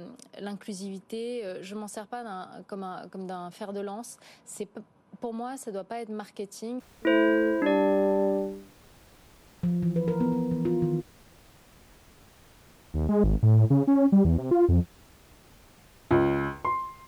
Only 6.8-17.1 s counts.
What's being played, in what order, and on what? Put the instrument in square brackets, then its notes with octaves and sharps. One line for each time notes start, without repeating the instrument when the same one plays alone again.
[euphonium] A3 [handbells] E4 C5
[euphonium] G3 [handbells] D4 D5
[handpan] F3
E3
B4
A#4
B3
B3
E3
F4
D#3
[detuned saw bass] D#2
G#3
G#1
A2
C#3
C#4
G3
E2
C3
F4
F2
[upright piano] C#2
C6